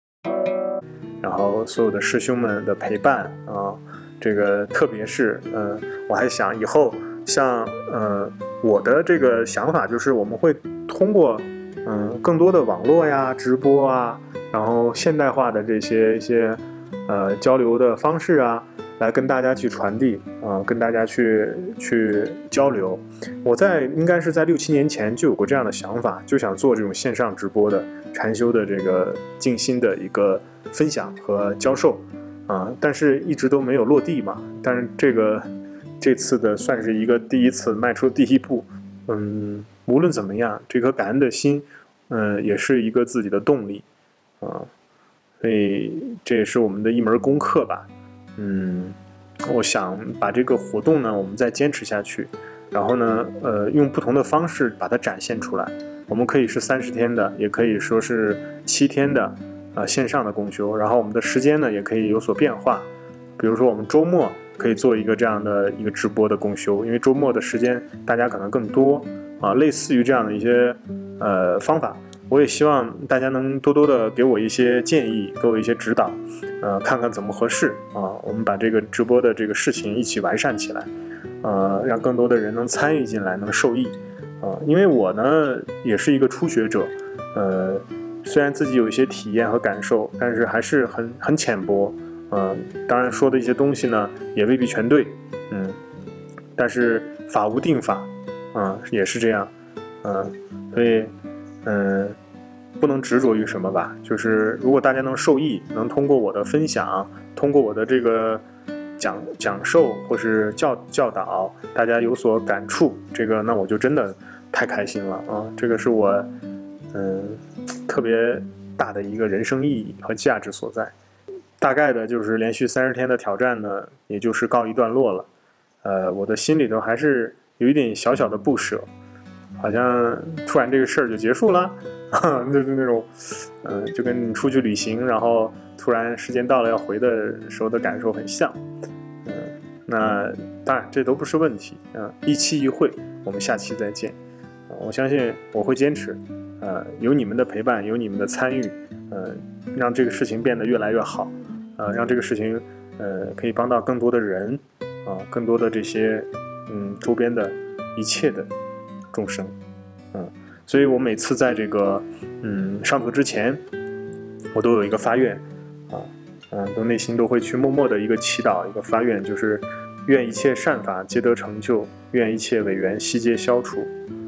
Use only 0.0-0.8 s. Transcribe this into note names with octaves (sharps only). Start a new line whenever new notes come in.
F#3 G3 B3 E4
G3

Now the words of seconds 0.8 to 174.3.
然后所有的师兄们的陪伴啊，这个特别是嗯，我还想以后像呃。我的这个想法就是，我们会通过嗯更多的网络呀、直播啊，然后现代化的这些一些呃交流的方式啊，来跟大家去传递啊，跟大家去去交流。我在应该是在六七年前就有过这样的想法，就想做这种线上直播的禅修的这个静心的一个分享和教授啊，但是一直都没有落地嘛。但是这个这次的算是一个第一次迈出第一步，嗯，无论怎么样，这颗感恩的心，嗯，也是一个自己的动力啊。所以这也是我们的一门功课吧，嗯，我想把这个活动呢，我们再坚持下去，然后呢，呃，用不同的方式把它展现出来。我们可以是三十天的，也可以说是七天的，呃，线上的共修。然后我们的时间呢，也可以有所变化。比如说，我们周末可以做一个这样的一个直播的共修，因为周末的时间大家可能更多啊，类似于这样的一些呃方法。我也希望大家能多多的给我一些建议，给我一些指导，呃，看看怎么合适啊。我们把这个直播的这个事情一起完善起来，呃，让更多的人能参与进来，能受益啊。因为我呢也是一个初学者，呃，虽然自己有一些体验和感受，但是还是很很浅薄，嗯，当然说的一些东西呢也未必全对，嗯，但是法无定法，啊，也是这样，嗯，所以，嗯。不能执着于什么吧，就是如果大家能受益，能通过我的分享，通过我的这个讲讲授或是教教导，大家有所感触，这个那我就真的太开心了啊！这个是我嗯特别大的一个人生意义和价值所在。大概的就是连续三十天的挑战呢，也就是告一段落了。呃，我的心里头还是有一点小小的不舍，好像突然这个事儿就结束了。就是那种，嗯，就跟你出去旅行，然后突然时间到了要回的时候的感受很像，嗯，那当然这都不是问题，啊，一期一会，我们下期再见，我相信我会坚持，呃，有你们的陪伴，有你们的参与，呃，让这个事情变得越来越好，呃，让这个事情，呃，可以帮到更多的人，啊，更多的这些，嗯，周边的一切的众生，嗯。所以我每次在这个嗯上座之前，我都有一个发愿，啊，嗯，都内心都会去默默的一个祈祷，一个发愿，就是愿一切善法皆得成就，愿一切违缘悉皆消除，